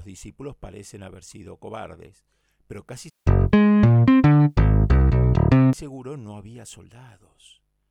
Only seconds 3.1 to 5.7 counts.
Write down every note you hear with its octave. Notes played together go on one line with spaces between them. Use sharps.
F#1
G#3
A#2
C4
D3
G#1
C2
B1
D1
C3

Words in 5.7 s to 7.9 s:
seguro no había soldados.